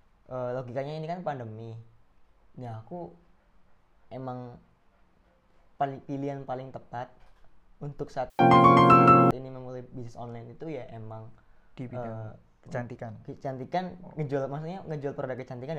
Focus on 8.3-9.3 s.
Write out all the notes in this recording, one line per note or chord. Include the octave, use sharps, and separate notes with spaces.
C3 F3 A#3 C#4 F4 G5
C6
C#6
C6
E6
E6